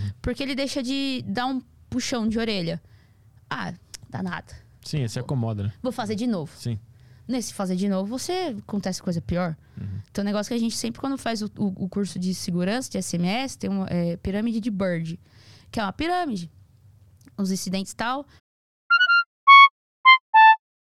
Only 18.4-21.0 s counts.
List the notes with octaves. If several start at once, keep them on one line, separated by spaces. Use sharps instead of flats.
F6
F#6
F6
C#6
C6
A5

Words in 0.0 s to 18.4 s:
Porque ele deixa de dar um puxão de orelha. Ah, dá nada. Sim, se acomoda, né? Vou fazer de novo. Sim. Nesse fazer de novo, você acontece coisa pior. Então, o negócio que a gente sempre, quando faz o, o- o curso de segurança, de SMS, tem uma é, pirâmide de Bird, que é uma pirâmide. Os incidentes tal,